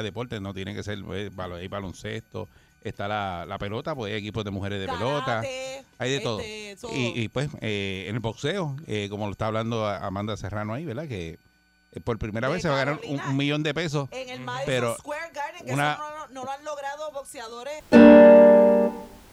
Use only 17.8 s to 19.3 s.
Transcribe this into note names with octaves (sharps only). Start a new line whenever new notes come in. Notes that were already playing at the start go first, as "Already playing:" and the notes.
G3 A#3 D4 G#4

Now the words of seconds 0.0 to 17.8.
deportes, no tiene que ser eh, hay baloncesto, está la, la pelota, pues hay equipos de mujeres de pelota, hay de todo. este, todo. Y, y, pues eh, en el boxeo, eh, como lo está hablando Amanda Serrano ahí, ¿verdad? Que por primera De vez se va a ganar un, millón de pesos. En el Madison pero Square Garden, que una- eso no, lo han logrado boxeadores.